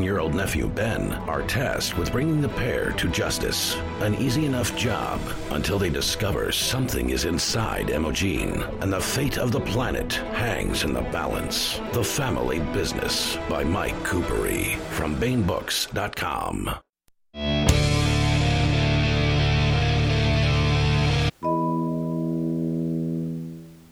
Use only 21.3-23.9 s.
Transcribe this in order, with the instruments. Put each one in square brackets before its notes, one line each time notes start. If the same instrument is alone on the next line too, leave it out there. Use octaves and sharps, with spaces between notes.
[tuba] E2 [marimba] D#5 B5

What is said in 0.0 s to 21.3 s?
year old nephew Ben are tasked with bringing the pair to justice. An easy enough job until they discover something is inside Emma Jean, and the fate of the planet hangs in the balance. The Family Business by Mike Kupari from BaenBooks.com.